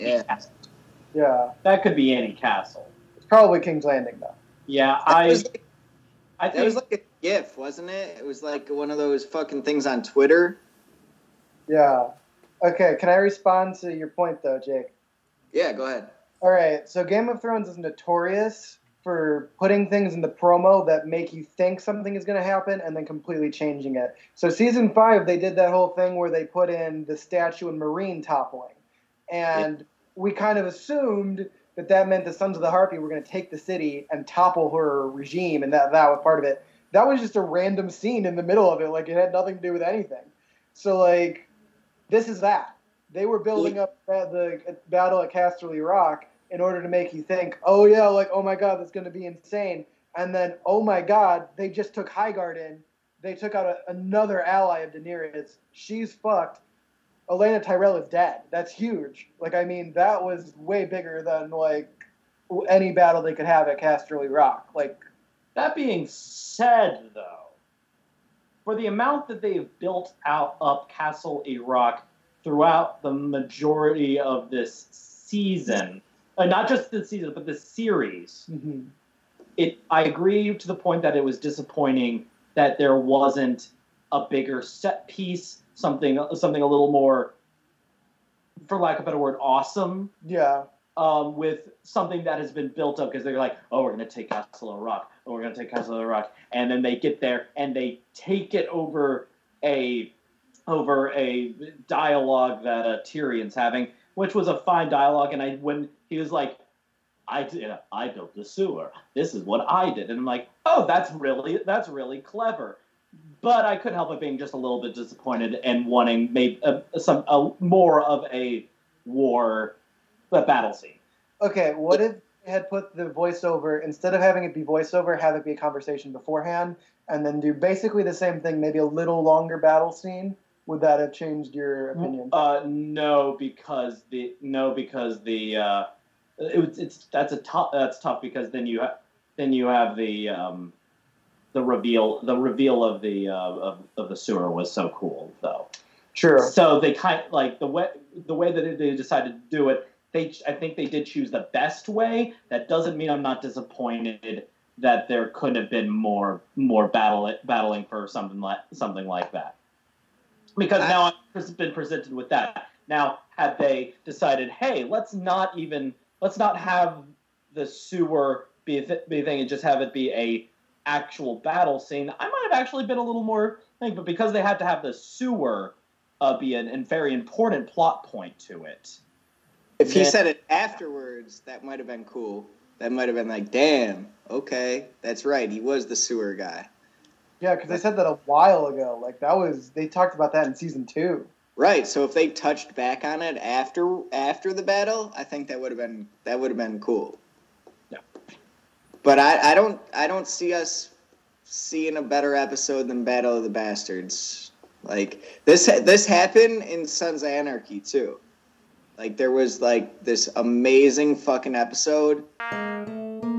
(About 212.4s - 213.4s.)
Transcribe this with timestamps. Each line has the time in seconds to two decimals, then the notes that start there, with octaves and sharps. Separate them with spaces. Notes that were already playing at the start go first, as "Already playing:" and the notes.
Already playing: A#3
212.52 G#3
212.87 A3
213.22 A#3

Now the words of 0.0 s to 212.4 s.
Yeah. Yeah. That could be any castle. It's probably King's Landing, though. Yeah, That I was, like, I that was like a GIF, wasn't it? It was like one of those fucking things on Twitter. Yeah. Okay, can I respond to your point, though, Jake? Yeah, go ahead. All right, so Game of Thrones is notorious for putting things in the promo that make you think something is going to happen and then completely changing it. So season five, they did that whole thing where they put in the statue and Meereen toppling, and we kind of assumed that that meant the Sons of the Harpy were going to take the city and topple her regime, and that that was part of it. That was just a random scene in the middle of it, like it had nothing to do with anything. So like, this is that they were building up the battle at Casterly Rock in order to make you think, oh yeah, like oh my god, that's going to be insane. And then oh my god, they just took Highgarden. They took out a, another ally of Daenerys. She's fucked. Olenna Tyrell is dead. That's huge. Like I mean, that was way bigger than like any battle they could have at Casterly Rock. Like That being said, though, for the amount that they've built out up Casterly Rock throughout the majority of this season, uh, not just the season, but the series, mhm. it I agree to the point that it was disappointing that there wasn't a bigger set piece, something something a little more, for lack of a better word, awesome. Yeah, um, with something that has been built up because they're like, oh, we're going to take Casterly Rock, oh, we're going to take Casterly Rock, and then they get there and they take it over a over a dialogue that uh, Tyrion's having, which was a fine dialogue. And I when he was like, I did, I built the sewer. This is what I did, and I'm like, oh, that's really that's really clever. But I couldn't help but being just a little bit disappointed and wanting maybe uh, some uh, more of a war a battle scene. Okay, what if they had put the voiceover instead of having it be voiceover, have it be a conversation beforehand, and then do basically the same thing, maybe a little longer battle scene? Would that have changed your opinion? Uh, no, because the no because the uh, it, it's that's a tough that's tough because then you have then you have the um, the reveal the reveal of the uh, of, of the sewer was so cool though. Sure. So they kind like the way the way that they decided to do it. They I think they did choose the best way. That doesn't mean I'm not disappointed that there couldn't have been more more battle battling for something like something like that. Because now I've been presented with that. Now, had they decided, hey, let's not even let's not have the sewer be a, th- be a thing and just have it be a actual battle scene, I might have actually been a little more thing. But because they had to have the sewer uh, be an, a very important plot point to it. If he said it afterwards, that might have been cool. That might have been like, damn, okay, that's right. He was the sewer guy. Yeah, because they said that a while ago. Like that was they talked about that in season two. Right. So if they touched back on it after after the battle, I think that would have been that would have been cool. Yeah. But I, I don't I don't see us seeing a better episode than Battle of the Bastards. Like this this happened in Sons of Anarchy too. Like there was like this amazing fucking episode